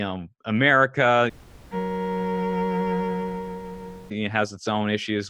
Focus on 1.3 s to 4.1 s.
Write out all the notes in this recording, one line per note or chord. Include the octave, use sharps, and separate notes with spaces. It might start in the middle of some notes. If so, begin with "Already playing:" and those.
F#3 A#4